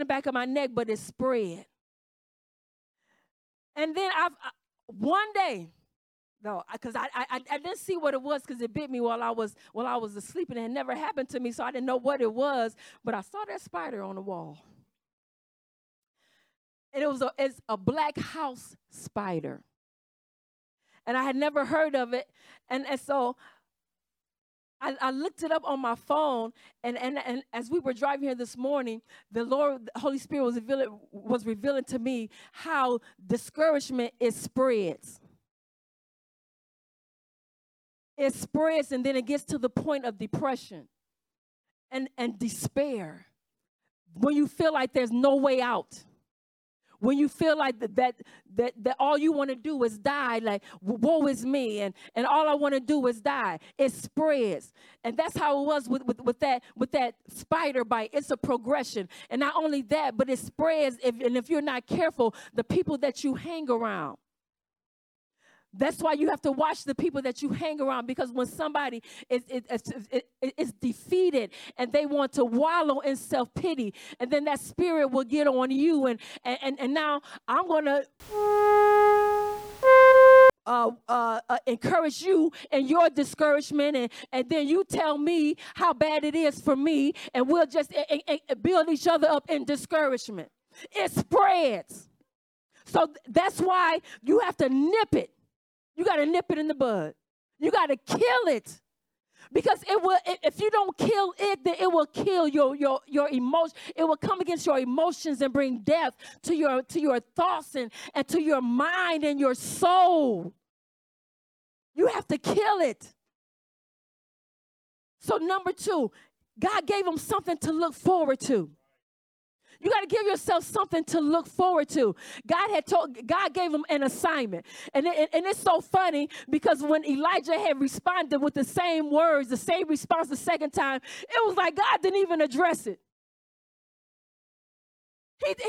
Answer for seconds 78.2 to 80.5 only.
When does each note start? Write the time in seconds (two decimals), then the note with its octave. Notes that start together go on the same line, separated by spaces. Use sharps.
78.32 G#4
79.83 C5
80.14 C5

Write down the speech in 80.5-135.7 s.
uh, uh, uh, encourage you in your discouragement, and, and then you tell me how bad it is for me, and we'll just build each other up in discouragement. It spreads. So that's why you have to nip it. You got to nip it in the bud. You got to kill it. Because it will, if you don't kill it, then it will kill your your your emotion. It will come against your emotions and bring death to your to your thoughts and, and to your mind and your soul. You have to kill it. So, number two, God gave them something to look forward to. You got to give yourself something to look forward to. God had told, God gave him an assignment. And, it, and it's so funny because when Elijah had responded with the same words, the same response the second time, it was like God didn't even address it. He,